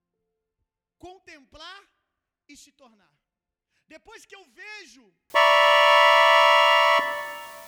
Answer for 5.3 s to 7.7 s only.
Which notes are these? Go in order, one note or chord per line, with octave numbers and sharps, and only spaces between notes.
D5 E5 A#5 B5 C#6